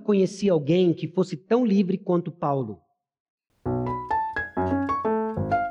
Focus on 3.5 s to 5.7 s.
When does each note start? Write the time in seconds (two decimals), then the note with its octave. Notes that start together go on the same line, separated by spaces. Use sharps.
3.66 B1
3.86 B5
4.11 A5
4.36 G#6
4.57 F#2
4.71 C#4
4.89 C#6
5.05 A3
5.37 G#1
5.51 F5